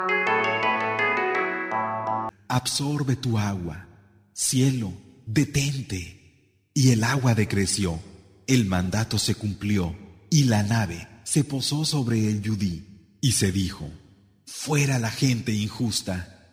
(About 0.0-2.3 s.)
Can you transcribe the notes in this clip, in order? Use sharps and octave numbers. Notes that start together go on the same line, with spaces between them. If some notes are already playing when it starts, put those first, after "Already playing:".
Already playing: F#3
G#4
A2 A4
C#5
A2 B4
A4
B3 G#4
F#4
F#3 E4
A2
A2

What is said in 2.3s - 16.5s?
absorbe tu agua, cielo, detente. Y el agua decreció, el mandato se cumplió, y la nave se posó sobre el Yudí. Y se dijo, fuera la gente injusta.